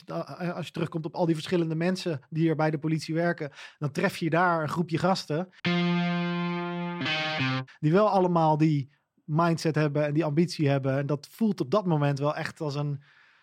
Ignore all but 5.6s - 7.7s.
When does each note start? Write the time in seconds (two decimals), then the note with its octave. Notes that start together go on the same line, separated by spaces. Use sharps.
5.66 F3
7.01 C3
7.06 D#3
7.40 C3